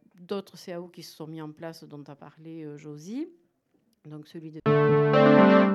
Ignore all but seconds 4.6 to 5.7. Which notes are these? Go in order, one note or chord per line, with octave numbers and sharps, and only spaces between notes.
D3 A3
D3
C4 D5
D4
G3 A3
C4